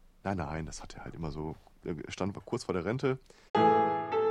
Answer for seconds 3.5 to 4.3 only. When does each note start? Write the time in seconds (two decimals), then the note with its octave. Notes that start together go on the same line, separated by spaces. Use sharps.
3.55 A2 E3 A3 G#4
4.12 A4